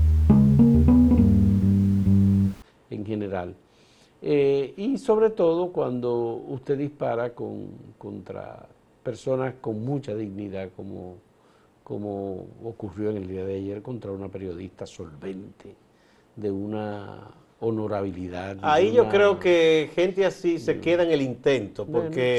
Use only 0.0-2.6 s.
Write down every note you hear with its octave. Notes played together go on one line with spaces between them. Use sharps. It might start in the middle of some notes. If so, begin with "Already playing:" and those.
Already playing: D#2
C#3 G#3
A#3
D#2
B3
B3
G2 A#3
G2
G2